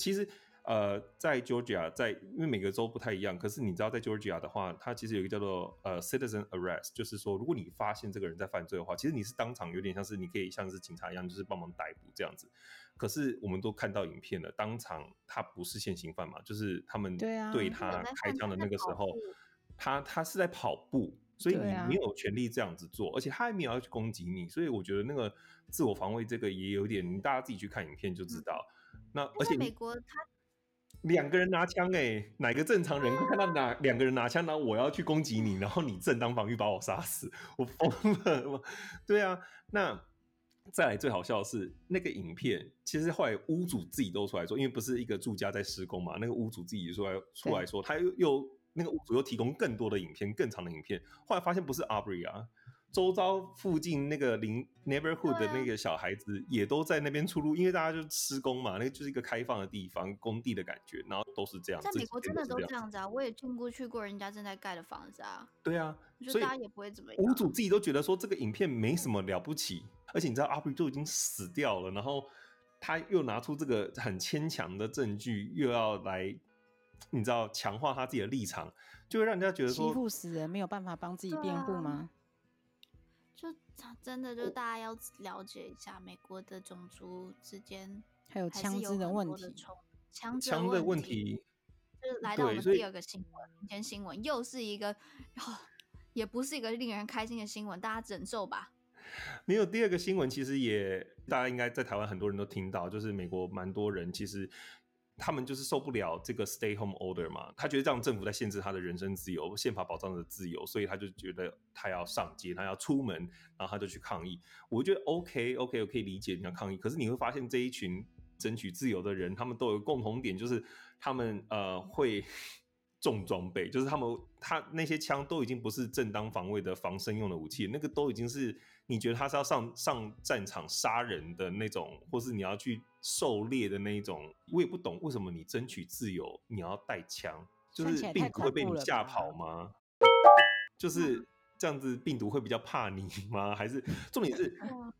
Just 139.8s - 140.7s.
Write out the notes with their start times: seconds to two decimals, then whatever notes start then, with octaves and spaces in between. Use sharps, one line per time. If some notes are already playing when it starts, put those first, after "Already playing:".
140.01 A#4 C5 A#5 E6 C#7 G7
140.24 D5 F5 G5 G#5 D6
140.37 G#6 A6 B6 E7 F#7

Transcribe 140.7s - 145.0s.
就是这样子，病毒会比较怕你吗？还是重点是